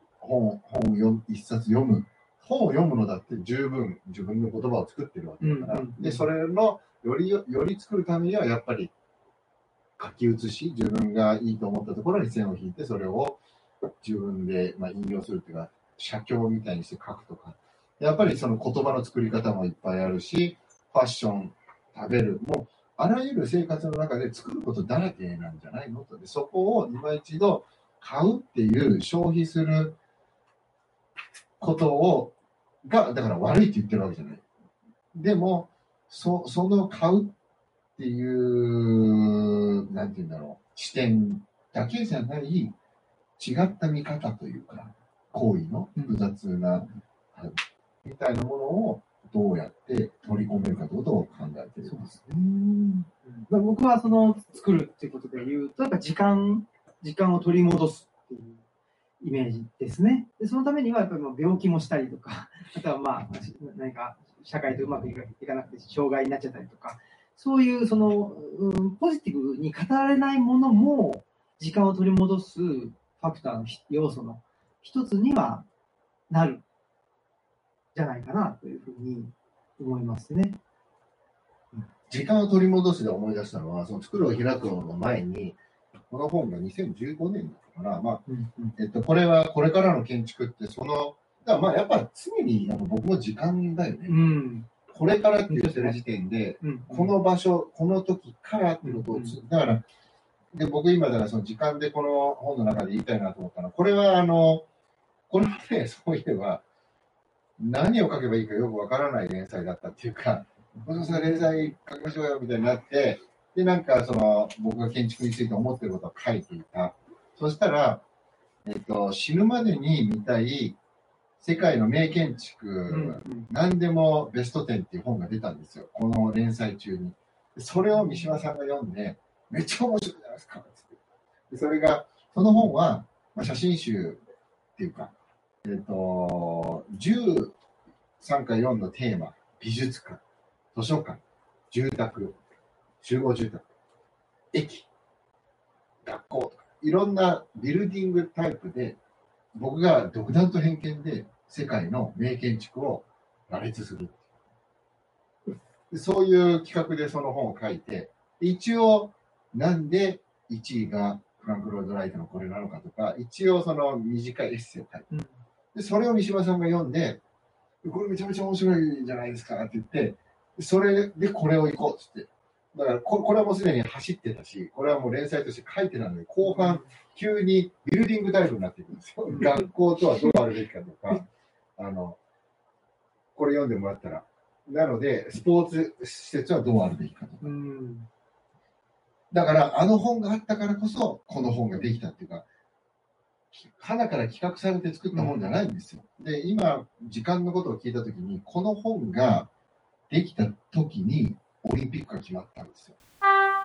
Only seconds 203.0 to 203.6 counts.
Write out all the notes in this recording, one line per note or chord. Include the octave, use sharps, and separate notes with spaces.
G4